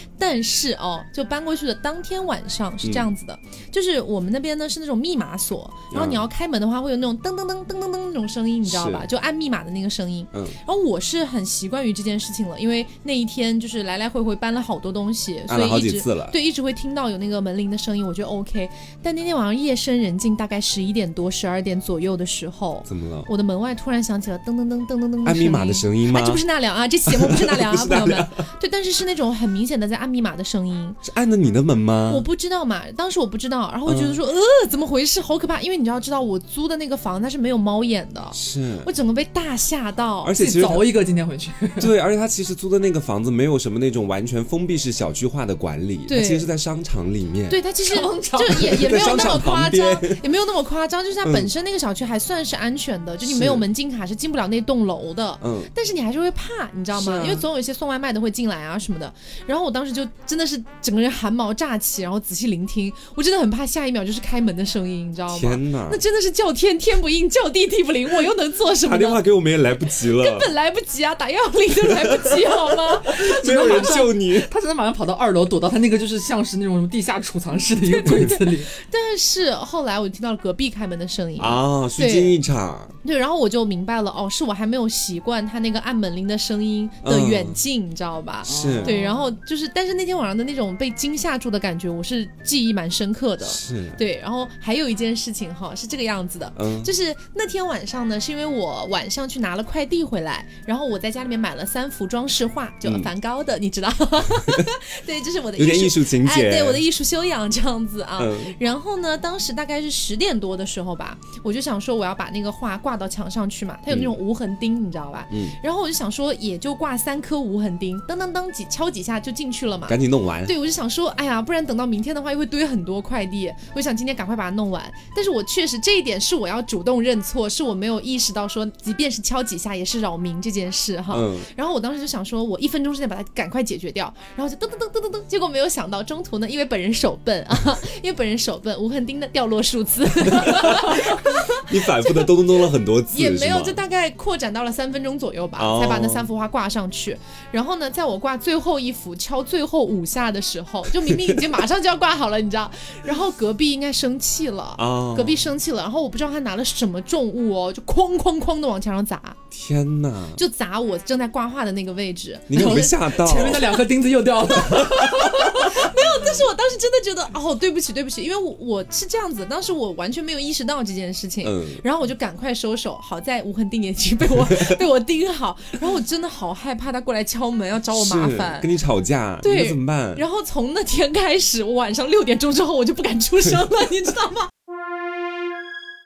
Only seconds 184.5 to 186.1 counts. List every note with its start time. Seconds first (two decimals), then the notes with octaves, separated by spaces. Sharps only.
184.67 F4
185.49 G#6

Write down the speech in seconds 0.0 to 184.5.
但是哦，就搬过去的当天晚上是这样子的，就是我们那边呢是那种密码锁，然后你要开门的话会有那种噔噔噔噔噔噔那种声音，你知道吧？就按密码的那个声音。嗯，然后我是很习惯于这件事情了，因为那一天就是来来回回搬了好多东西，按了好所以一直几次了。对一直会听到有那个门铃的声音，我觉得 OK。但那天晚上夜深人静，大概十一点多、十二点左右的时候，怎么了？我的门外突然响起了噔噔噔噔噔噔按密码的声音吗？哎，这不是纳凉啊，这期节目不是纳凉啊， 朋友们。对，但是是那种很明显的在按密码的声音，是按的你的门吗？我不知道嘛，当时我不知道，然后我觉得说，呃，怎么回事，好可怕，因为你知道，知道我租的那个房它是没有猫眼的，是。我，整个被大吓到，而且凿一个今天回去，对，而且他其实租的那个房子没有什么那种完全封闭式小区化的管理，对它其实是在商场里面。对，它其实就也也没有那么夸张， 也没有那么夸张，就是它嗯本身那个小区还算是安全的，就你没有门禁卡是进不了那栋楼的。嗯，但是你还是会怕，你知道吗？啊因为总有一些送外卖的会进来啊什么的。然后我当时就真的是整个人汗毛炸起，然后仔细聆听，我真的很怕下一秒就是开门的声音，你知道吗？天哪那！真的是叫天天不应，叫地地不灵，我又能做什么？打电话给我们也来不及了，根本来不及啊，打幺幺零都来不及，好吗？没有人救你。他只能马上跑到二楼，躲到他那个就是像是那种什么地下储藏室的一个柜子里。但是后来我听到了隔壁开门的声音啊，虚惊一场。对，然后我就明白了，哦，是我还没有习惯他那个按门铃的声音的远近，你知道吧？是对，然后就是，但是那天晚上的那种被惊吓住的感觉，我是记忆蛮深刻的。是，对，然后还有一件事情哈，是这个样子的，嗯就是那天晚上呢，是因为我晚上去拿了快递回来，然后我在家里面买了三幅装饰画，就嗯梵高的，你知道？对，这是我的有点艺术情哎，节。对我的艺术修养这样子啊。嗯然后呢，当时大概是十点多的时候吧，我就想说我要把那个画挂到墙上去嘛，它有那种无痕钉，你知道吧？嗯，然后我就想说，也就挂三颗无痕钉，当当当几敲几下就进去了嘛。赶紧弄完。对，我就想说，哎呀，不然等到明天的话又会堆很多快递。我想今天赶快把它弄完。但是我确实这一点是我要主动认错，是我没有意识到说，即便是敲几下也是扰民这件事哈。嗯然后我当时就想说，我一分钟之内把它赶快解决掉，然后就噔噔噔噔噔噔，结果没有想到中途呢，因为本人手笨啊，因为本人手笨，无痕钉的掉落数字。你反复的咚咚咚了很多次，也没有，就大概扩展到了三分钟左右吧，哦才把那三幅画挂上去。然后呢，在我挂最后一幅敲最后五下的时候，就明明已经马上就要挂好了，你知道，然后隔壁应该生气了。啊，隔壁生气了，然后我不知道他拿了什么重物哦，就哐哐哐的往墙上砸，天哪！就砸我正在挂画的那个位置。你有没有吓到？前面的两颗钉子又掉了。没有但是我当时真的觉得，哦，对不起，对不起，因为我我是这样子，当时我完全没有意识到这件事情，嗯然后我就赶快收手，好在无痕钉已经被我被我钉好，然后我真的好害怕他过来敲门要找我麻烦跟。你吵架，对你怎么办？然后从那天开始，我晚上六点钟之后我就不敢出声了， 你知道吗？